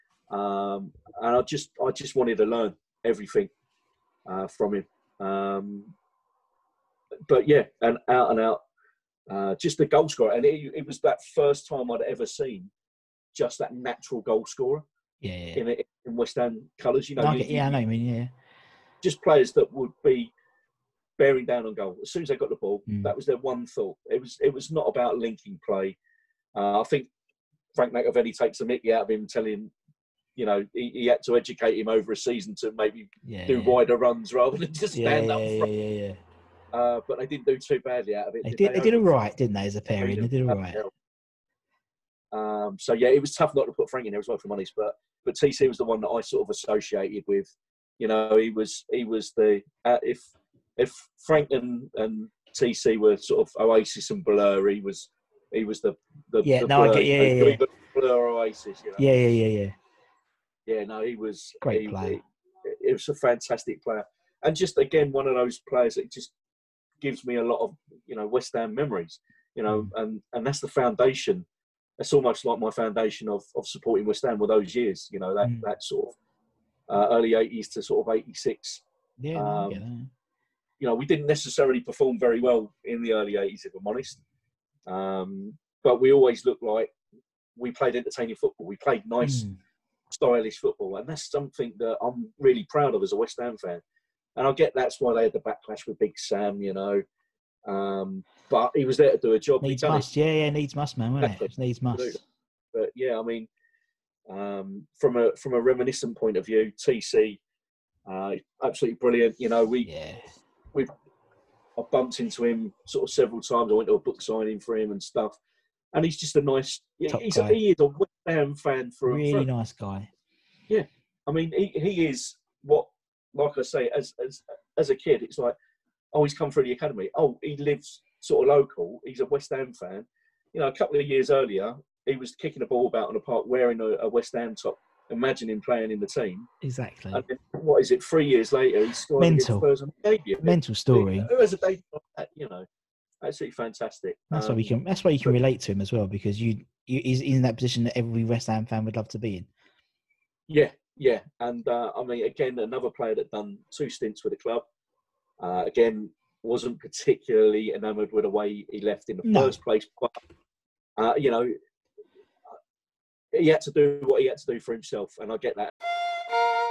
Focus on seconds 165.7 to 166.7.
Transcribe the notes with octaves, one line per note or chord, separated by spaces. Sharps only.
F5
A#4 F5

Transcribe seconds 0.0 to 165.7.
um, and I just I just wanted to learn everything uh, from him. Um, but yeah, and out and out uh, just the goal scorer, and it, it was that first time I'd ever seen just that natural goal scorer Yeah, yeah. in, in West Ham colours. You know, I you- yeah, I know. you mean, yeah. just players that would be bearing down on goal as soon as they got the ball. Mm. That was their one thought. It was it was not about linking play. Uh, I think Frank McAvenny takes the mickey out of him, telling you know he, he had to educate him over a season to maybe Yeah, do yeah. wider runs rather than just stand yeah, up yeah, yeah, yeah. Uh, but they didn't do too badly out of it. They did. They did all right, didn't they? As a pairing, they did all right. Um, so yeah, it was tough not to put Frank in there as well, for honest. But but TC was the one that I sort of associated with. You know, he was he was the uh, if if Frank and, and TC were sort of Oasis and Blur, he was he was the the Yeah, the no, I get- yeah, yeah, yeah. Blur, Blur Oasis. You know? Yeah, yeah, yeah, yeah. yeah, no, he was Great he, player. He, he was a fantastic player, and just again one of those players that just gives me a lot of you know West Ham memories. You know, Mm. and and that's the foundation. It's almost like my foundation of, of supporting West Ham were those years. You know, that Mm. that sort of uh, early eighties to sort of eighty six. Yeah, Um. You know, we didn't necessarily perform very well in the early eighties, if I'm honest. Um, but we always looked like we played entertaining football. We played nice Mm. stylish football, and that's something that I'm really proud of as a West Ham fan. And I get that's why they had the backlash with Big Sam, you know. Um, but he was there to do a job. He Needs it. must. Yeah, yeah, needs must, man. Wasn't it? Needs must. But yeah, I mean, um, from a from a reminiscent point of view, TC, uh, absolutely brilliant. You know, we Yeah. we I bumped into him sort of several times. I went to a book signing for him and stuff. And he's just a nice. yeah, He's a, he is a West Ham fan for a Really for, nice guy. Yeah, I mean, he, he is what, like I say, as as as a kid, it's like, oh, he's come through the academy. Oh, he lives sort of local. He's a West Ham fan. You know, a couple of years earlier, he was kicking a ball about on the park wearing a, a West Ham top. Imagine him playing in the team. Exactly. And then, what is it? Three years later, he's scoring Mental. Spurs on debut. Mental story. Who has a day like that? You know, absolutely fantastic. That's why we Um, can. That's why you can relate to him as well because you, you he's in that position that every West Ham fan would love to be in. Yeah, yeah, and uh, I mean, again, another player that done two stints with the club. Uh, again, wasn't particularly enamoured with the way he left in the No. first place, but uh, you know, he had to do what he had to do for himself, and I get that.